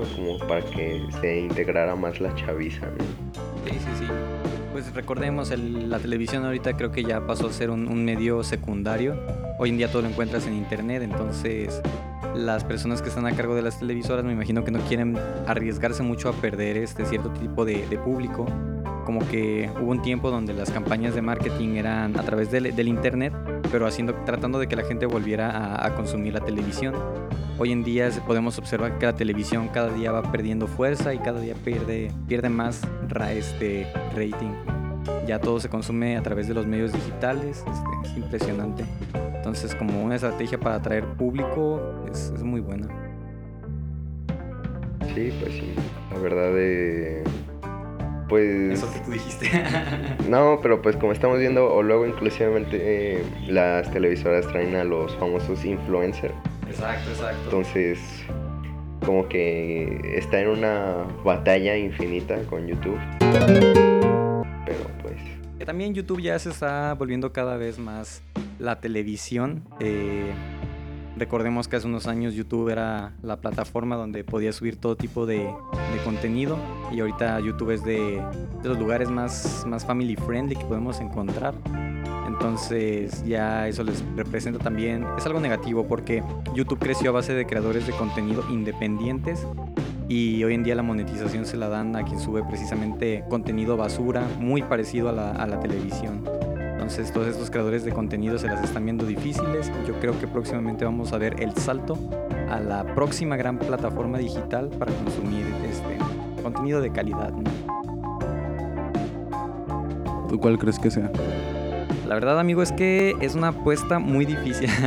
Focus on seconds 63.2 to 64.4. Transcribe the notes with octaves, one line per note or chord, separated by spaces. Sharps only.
A#2 F#4 G#4
B4 C#5
D#5
G3 C5 D5
C#5
A#4 C5
G3 G#4 A#4
A#2